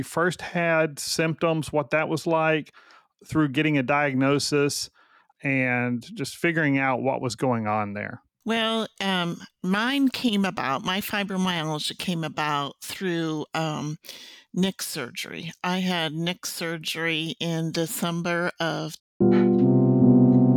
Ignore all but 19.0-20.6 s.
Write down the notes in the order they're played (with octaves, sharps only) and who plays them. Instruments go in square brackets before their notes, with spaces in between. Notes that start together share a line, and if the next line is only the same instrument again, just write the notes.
[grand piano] B2 G3 B3 F4
[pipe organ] C3
[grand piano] B2 G3 B3 F4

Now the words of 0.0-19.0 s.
first had symptoms, what that was like, through getting a diagnosis, and just figuring out what was going on there. Well, um, mine came about, my fibromyalgia came about through um, neck surgery. I had neck surgery in December of